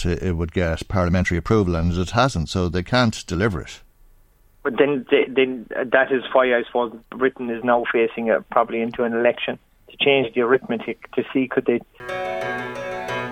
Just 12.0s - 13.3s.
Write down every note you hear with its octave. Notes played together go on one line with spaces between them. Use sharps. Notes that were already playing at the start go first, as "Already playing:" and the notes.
Already playing: B2
F#3
A3
B2
B2
F#3
A3
B2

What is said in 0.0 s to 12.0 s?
it, it would get parliamentary approval, and it hasn't, so they can't deliver it. But then, then that is why I suppose Britain is now facing a, probably into an election to change the arithmetic to see could they